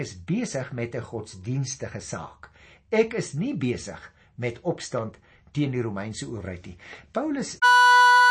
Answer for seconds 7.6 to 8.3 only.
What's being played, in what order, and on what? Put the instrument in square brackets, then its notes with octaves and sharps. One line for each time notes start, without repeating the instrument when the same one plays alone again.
[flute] B5 [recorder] F#6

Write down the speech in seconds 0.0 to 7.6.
is besig met 'n godsdienstige saak. Ek is nie besig met opstand teen die Romeinse owerheid nie. Paulus,